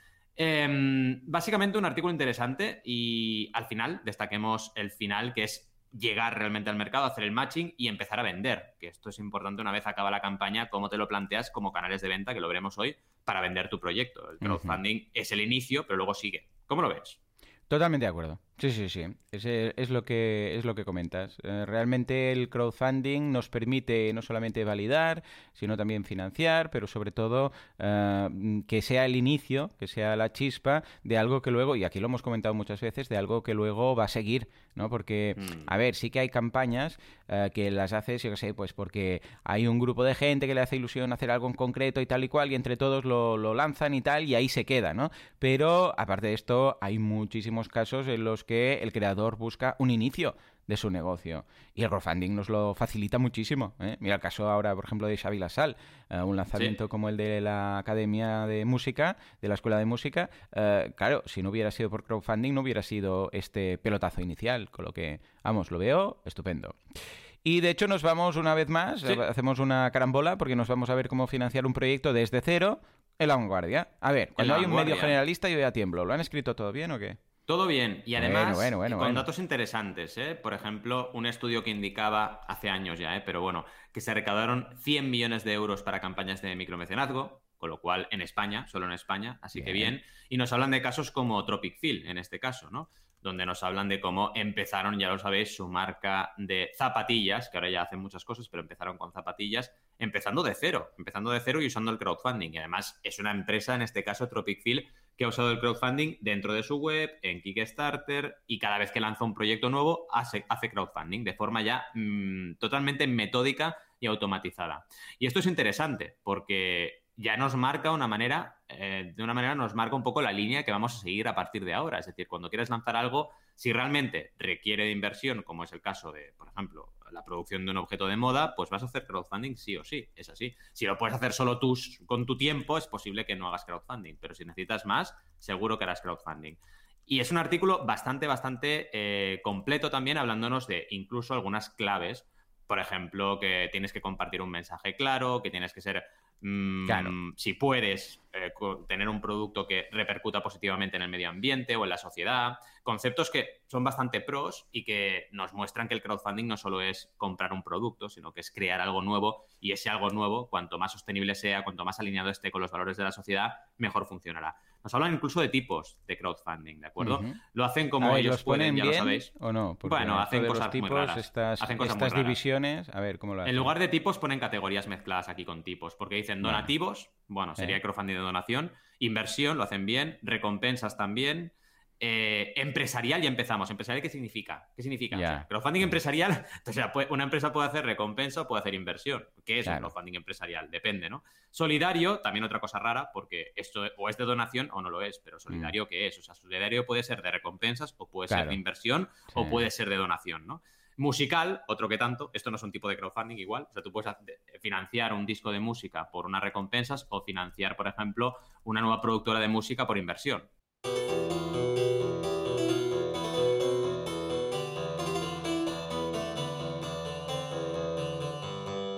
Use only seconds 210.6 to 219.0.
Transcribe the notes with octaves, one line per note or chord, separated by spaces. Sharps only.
B2 G4
A4
E2 G4
E2 F4
B2
B2 G4
E2
E2 G4
B2
E4
B2 F4
E2
E2 B3
A3
B2 B3
B2 C4
E2
E2 A4
B2
D3 G4
E2
E2 F4
G4
F4
D3
D3 E4
E2 D4
E2 B3
D3 A3
D3 B3
E2
E2 D4
D3
D3 C4
E2
E2
D3
D3
G2
G2